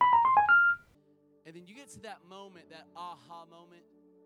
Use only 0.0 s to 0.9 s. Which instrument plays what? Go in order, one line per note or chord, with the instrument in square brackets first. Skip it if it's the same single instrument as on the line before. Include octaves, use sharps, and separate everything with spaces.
[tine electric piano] B5
A#5
C6
G#5
F6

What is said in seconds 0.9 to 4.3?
And then you get to that moment, that aha moment,